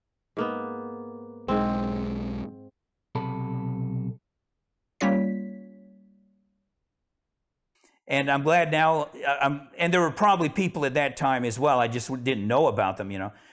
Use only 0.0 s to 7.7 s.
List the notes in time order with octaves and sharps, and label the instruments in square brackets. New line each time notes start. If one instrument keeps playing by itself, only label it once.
[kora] G#2 A#3 B3
[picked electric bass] B1 G#3 [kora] G#2 C4
[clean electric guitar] B1 C3 A4 B5
[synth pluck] G3 A#3 C#4 F4 C#5 B6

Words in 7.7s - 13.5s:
And I'm glad now. Uh, I'm, and there were probably people at that time as well. I just didn't know about them, you know.